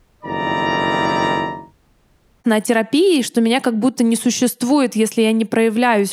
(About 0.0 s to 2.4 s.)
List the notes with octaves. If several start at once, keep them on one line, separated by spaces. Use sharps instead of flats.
F#1 F2 D#3 E4 D5 A#5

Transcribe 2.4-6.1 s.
на терапии, что меня как будто не существует, если я не проявляюсь,